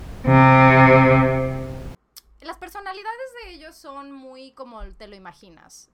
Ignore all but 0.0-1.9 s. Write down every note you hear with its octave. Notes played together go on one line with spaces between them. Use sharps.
C3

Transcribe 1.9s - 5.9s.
las personalidades de ellos son muy como te lo imaginas.